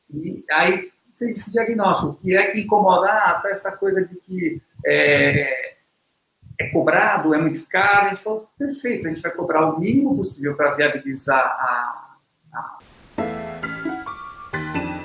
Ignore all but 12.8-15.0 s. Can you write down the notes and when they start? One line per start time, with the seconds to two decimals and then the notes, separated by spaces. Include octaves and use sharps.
13.18 E2 E3 A3 A4 E5 F5
13.62 A1 F6 B6
13.85 E4 F#5
14.06 C#6 D6
14.53 D#2 C6 F#6 A6 B6
14.74 F2 D#3 D4 A5 D#7 E7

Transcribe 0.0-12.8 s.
E aí fez esse diagnóstico, que é que incomoda ah, tá essa coisa de que é, é cobrado, é muito caro. A gente falou, perfeito, a gente vai cobrar o mínimo possível para viabilizar a